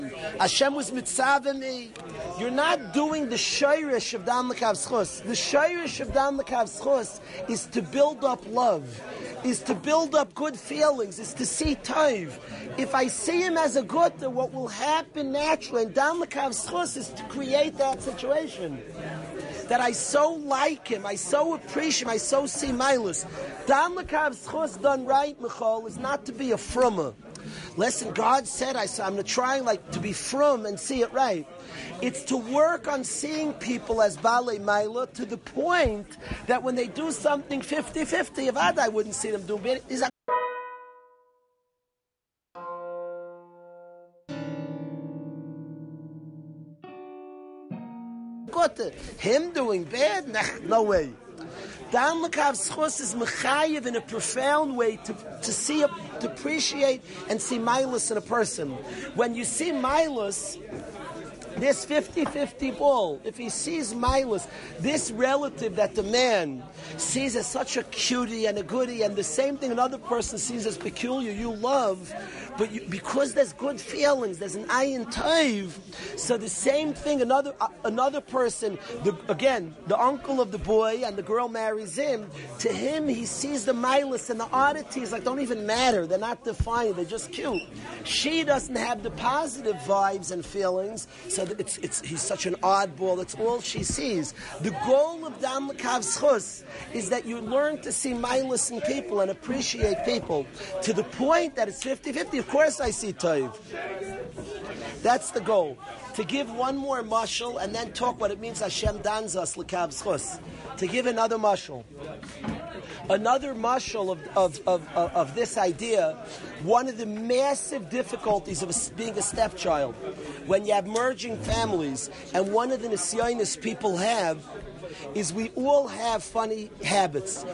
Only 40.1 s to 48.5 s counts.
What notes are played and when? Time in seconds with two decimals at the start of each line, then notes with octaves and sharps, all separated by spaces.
40.28 B4 D#5
42.55 F3 F5
44.29 A#2 D#3 E3 C#4 D4
46.84 D4 F#4
47.71 F3 A#3 D#5 F#5 G#5 A#5